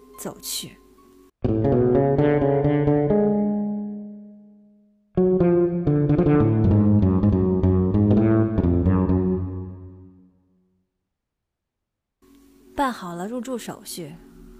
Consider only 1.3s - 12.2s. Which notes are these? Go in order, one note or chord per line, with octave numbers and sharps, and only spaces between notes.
B2
A2
C#3
B2
C#3
D3
C#3
D3
D3
G#3
F#3
F3
D3
D3
F3
D3
A2
F#2
G#2
F#2
G#2
F#2
F#2
G#2
B2
A2
F#2
F2
F#2
F#2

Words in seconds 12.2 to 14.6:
办好了入住手续，